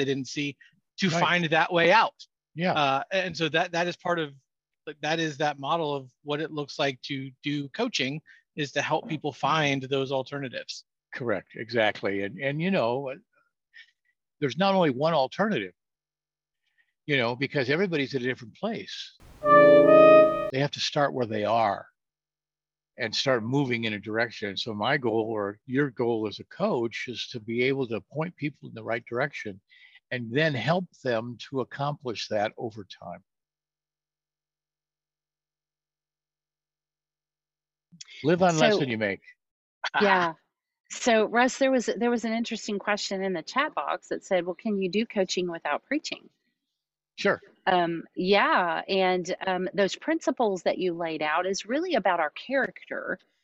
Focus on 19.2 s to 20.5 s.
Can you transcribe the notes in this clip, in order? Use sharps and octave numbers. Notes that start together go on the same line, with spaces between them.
C#3 E3 A3 D4 D5
D#5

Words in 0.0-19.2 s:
they didn't see, to right. find that way out. Yeah. Uh, and so that that is part of that is that model of what it looks like to do coaching is to help people find those alternatives. Correct. Exactly. And and you know, there's not only one alternative. You know, because everybody's at a different place.